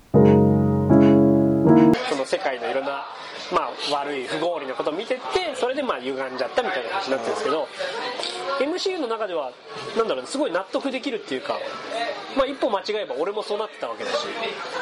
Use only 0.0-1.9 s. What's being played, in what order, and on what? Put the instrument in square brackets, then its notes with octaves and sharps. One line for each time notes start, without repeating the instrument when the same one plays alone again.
[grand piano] F#2 C#3 G#3 D#4 A#4
C#3 G#3 C#4 E4
D#3 A#3 E4